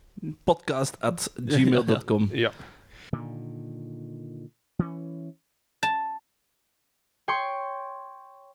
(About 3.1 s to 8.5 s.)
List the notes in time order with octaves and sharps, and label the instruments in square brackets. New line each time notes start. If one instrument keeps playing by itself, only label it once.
[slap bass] A#2 D3 D#3
E3 C#4
[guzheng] A5
[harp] C#5 G5 C6 C#6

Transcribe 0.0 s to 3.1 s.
Podcast at gmail.com. Ja.